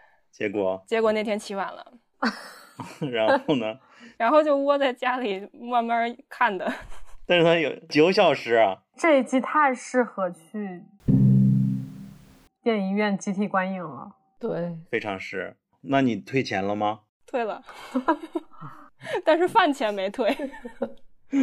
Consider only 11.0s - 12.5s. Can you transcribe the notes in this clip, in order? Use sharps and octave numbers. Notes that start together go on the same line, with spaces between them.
C3 D#3 G3 C4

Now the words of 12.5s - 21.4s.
电影院集体观影了，对，非常是。那你退钱了吗？退了，但是饭钱没退。